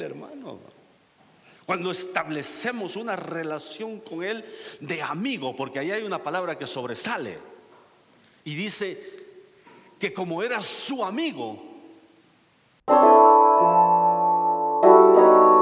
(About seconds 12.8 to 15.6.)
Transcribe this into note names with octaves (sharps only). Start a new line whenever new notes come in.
C4 D4 C5 C#5
E4 A4 B4
F3 A5
G3 E4 F#4 A4
B3 D#4 C#5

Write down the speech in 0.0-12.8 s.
hermano. Cuando establecemos una relación con Él de amigo, porque ahí hay una palabra que sobresale. Y dice que como era su amigo,